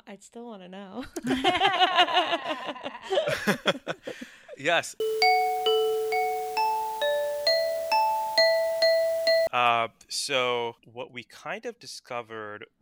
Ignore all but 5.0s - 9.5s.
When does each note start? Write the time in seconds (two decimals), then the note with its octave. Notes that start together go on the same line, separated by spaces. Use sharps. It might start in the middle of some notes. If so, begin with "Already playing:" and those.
Already playing: A4
5.22 F#5
5.66 A4
6.12 F#5
6.57 A5
7.02 D5
7.47 E5
7.92 A5
8.38 E5
8.82 E5
9.27 E5